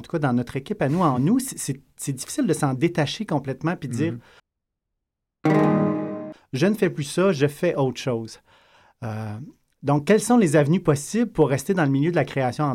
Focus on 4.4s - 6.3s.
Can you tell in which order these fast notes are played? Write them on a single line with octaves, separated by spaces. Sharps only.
D#3 G3 G#3 G2 A#2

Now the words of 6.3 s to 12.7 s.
je ne fais plus ça, je fais autre chose. Euh, donc, quelles sont les avenues possibles pour rester dans le milieu de la création en